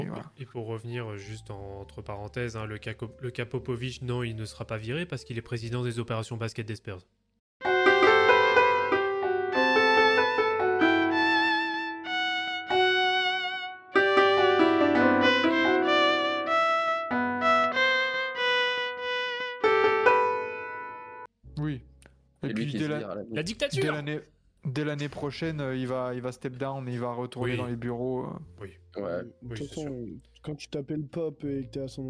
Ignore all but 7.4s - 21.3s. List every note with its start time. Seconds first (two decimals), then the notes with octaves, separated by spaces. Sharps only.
7.65 F#4 C5
7.86 G4
8.03 G4
8.07 A4
8.29 B4
8.56 B4
8.92 G4
9.22 F#4
9.55 C4 A5
9.76 A4
9.97 A4
10.17 B4
10.38 A4
10.59 F#4
10.81 E4 G5
11.13 A5
12.07 F#5
12.70 F#4 F#5
13.95 G4 D5
14.17 G4
14.37 F#4
14.59 E4
14.81 D4
14.95 B3
15.01 C4
15.22 C4 B4
15.44 E4
15.54 C5
15.65 F#4
15.85 D5
16.48 E5
17.11 B3
17.42 E5
17.74 C5
18.37 B4
19.00 B4
19.63 G4 A4
19.84 A4
20.06 B4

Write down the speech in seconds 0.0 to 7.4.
voilà. et pour revenir juste en- entre parenthèses, hein, le, cas, le cas Popovic, non, il ne sera pas viré parce qu'il est président des opérations basket des Spurs.